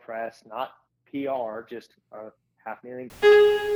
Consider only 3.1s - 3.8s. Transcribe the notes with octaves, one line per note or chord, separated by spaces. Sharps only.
G#4